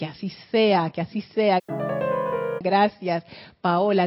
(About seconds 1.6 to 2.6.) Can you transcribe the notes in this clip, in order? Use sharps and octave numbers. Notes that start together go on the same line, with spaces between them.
C#3 E3 G#3 E5
D5
C#5
C5
B4
B4
A#4